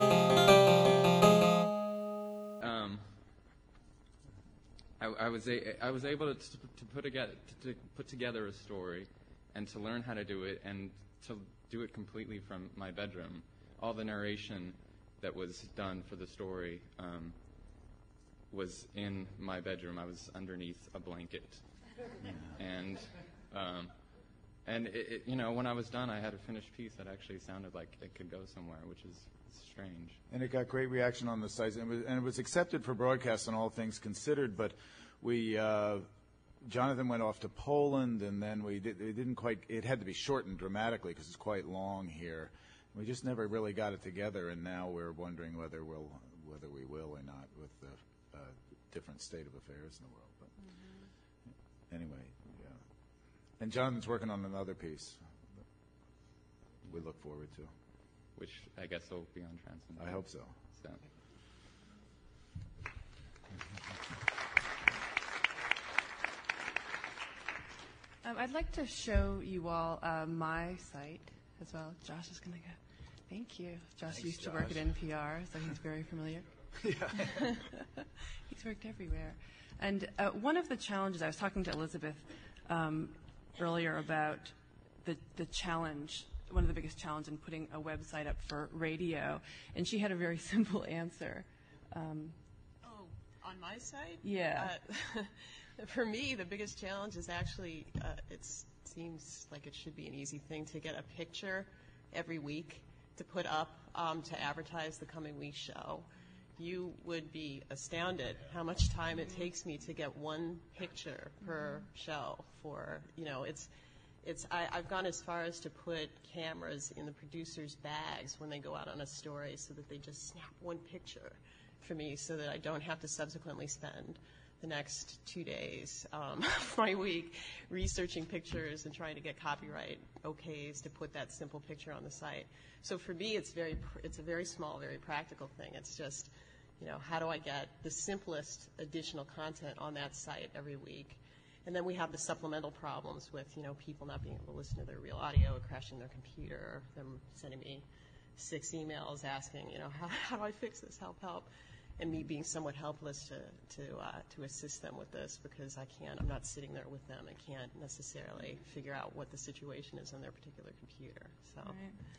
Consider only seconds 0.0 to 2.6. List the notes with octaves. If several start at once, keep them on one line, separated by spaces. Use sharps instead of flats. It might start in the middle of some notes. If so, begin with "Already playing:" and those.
Already playing: C3 G#3 G#4
F3
C3
F4
C3 G3 G4
F3
C3
F3
F3 G#3 G#4
F3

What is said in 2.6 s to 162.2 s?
Um, I, I was a, I was able to, to put together to put together a story, and to learn how to do it, and to do it completely from my bedroom. All the narration that was done for the story um, was in my bedroom. I was underneath a blanket, and um, and it, it, you know when I was done, I had a finished piece that actually sounded like it could go somewhere, which is strange. And it got great reaction on the site, and it was, and it was accepted for broadcast on all things considered. But we, uh, Jonathan went off to Poland, and then we did, it didn't quite. It had to be shortened dramatically because it's quite long here. We just never really got it together, and now we're wondering whether we'll whether we will or not with the uh, different state of affairs in the world. But anyway, yeah. And Jonathan's working on another piece. that We look forward to. which I guess will be on Transom. I hope so. So. Um, I'd like to show you all uh, my site as well. Josh is going to go. Thank you. Josh Thanks, used to work at NPR, so he's very familiar. he's worked everywhere. And uh, one of the challenges, I was talking to Elizabeth um, earlier about the, the challenge, one of the biggest challenges in putting a website up for radio, and she had a very simple answer. Um, Oh, on my site? Yeah. Uh, for me, the biggest challenge is actually, uh, it seems like it should be an easy thing to get a picture every week to put up um, to advertise the coming week's show. You would be astounded how much time it takes me to get one picture per show for, you know, it's, it's, I, I've gone as far as to put cameras in the producers' bags when they go out on a story so that they just snap one picture for me so that I don't have to subsequently spend the next two days um, of my week researching pictures and trying to get copyright okays to put that simple picture on the site. So for me, it's very it's a very small, very practical thing. It's just, you know, how do I get the simplest additional content on that site every week? And then we have the supplemental problems with, you know, people not being able to listen to their real audio, crashing their computer, them sending me six emails asking, you know, how, how do I fix this? Help, help. And me being somewhat helpless to, to, uh, to assist them with this because I can't, I'm not sitting there with them and can't necessarily figure out what the situation is on their particular computer. So,